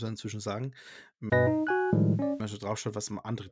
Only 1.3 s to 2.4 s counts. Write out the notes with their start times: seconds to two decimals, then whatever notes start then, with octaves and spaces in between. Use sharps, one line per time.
1.32 G2 B2 B4 D#5 G#5 A#6
1.47 D#4
1.67 F#4 G#5 F#6
1.93 A2 D#3 F3 G3 G#3
2.19 C#4 D5